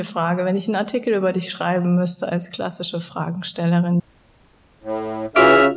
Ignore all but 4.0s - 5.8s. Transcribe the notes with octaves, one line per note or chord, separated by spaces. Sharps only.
A2
C#3 E3 C#4 F4 F#4 E5 F5 F6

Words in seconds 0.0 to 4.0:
Frage. Wenn ich einen Artikel über dich schreiben müsste als klassische Fragenstellerin,